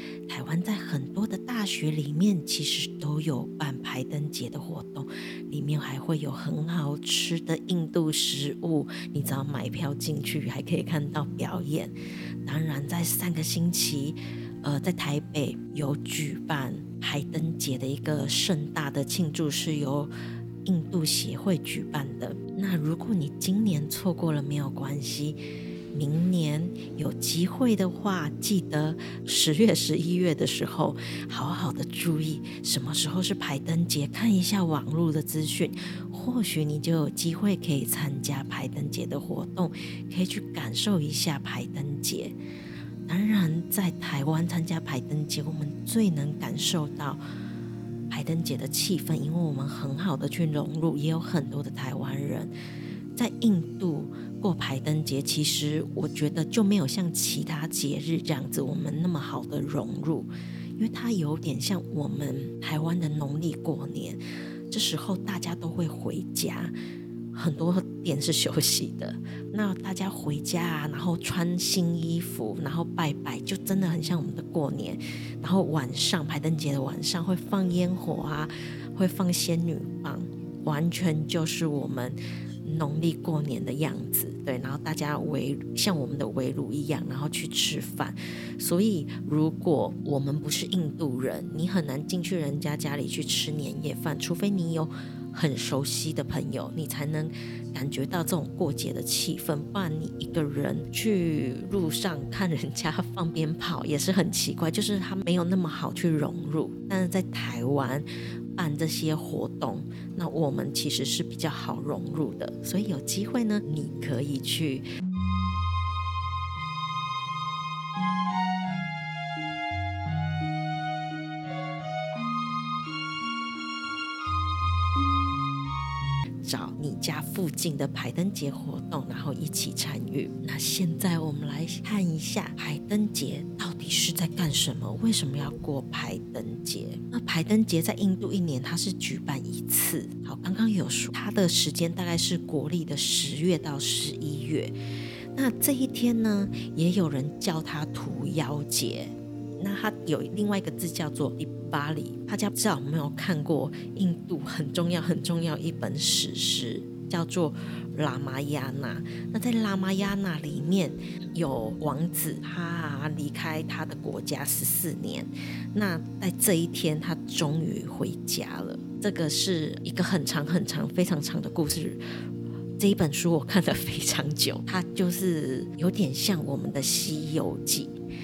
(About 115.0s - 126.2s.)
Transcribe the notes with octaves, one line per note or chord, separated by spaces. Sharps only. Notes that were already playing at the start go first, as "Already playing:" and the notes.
Already playing: F#3
F2 C6 D#6
F2
F2
C3
D#3 C6 D#6
C3
D#3
D#3
F#3 G#5 C6
F#3 F#5 A#5
D#3 F5 G#5
D#3
D#4
F#2
D#3 D#5 F#5
D#4
D#3
D#4
D#3 C#5 F5
D#3 D#5 F#5
A#3 C6 D#6
D#3
D#4 C#6 F6
A#3
D#4 C#6 F6
D#4
F2 C6 D#6
F2
C#4
C#3
C#2 A#5 C#6
C#3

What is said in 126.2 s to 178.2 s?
找你家附近的排灯节活动，然后一起参与。那现在我们来看一下排灯节到底是在干什么？为什么要过排灯节？那排灯节在印度一年它是举办一次。好，刚刚有说它的时间大概是国历的十月到十一月。那这一天呢，也有人叫它屠妖节。那它有另外一个字叫做迪巴里，大家不知道有没有看过印度很重要很重要一本史诗，叫做《拉玛亚纳》。那在《拉玛亚纳》里面有王子，他离开他的国家十四年，那在这一天他终于回家了。这个是一个很长很长非常长的故事。这一本书我看了非常久，它就是有点像我们的《西游记》。